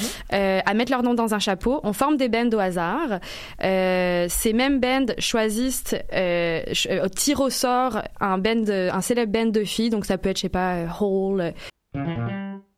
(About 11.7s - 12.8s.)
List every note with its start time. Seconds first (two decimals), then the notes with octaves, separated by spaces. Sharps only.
11.94 C#3
12.05 E3
12.16 A#2
12.26 G3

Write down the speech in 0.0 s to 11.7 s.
euh, à mettre leur nom dans un chapeau. On forme des bands au hasard. Euh, ces mêmes bands choisissent, euh, euh, tirent au sort un band, un célèbre band de filles. Donc ça peut être, je sais pas, Hole,